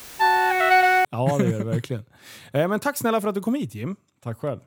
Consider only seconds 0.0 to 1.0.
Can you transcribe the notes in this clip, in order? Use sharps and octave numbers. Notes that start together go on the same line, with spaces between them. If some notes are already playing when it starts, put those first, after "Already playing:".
F#4 A5
F#5
E5
F#5
F#5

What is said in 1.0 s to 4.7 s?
Ja, det gör det verkligen. Eh, men tack snälla för att du kom hit Jim. Tack själv.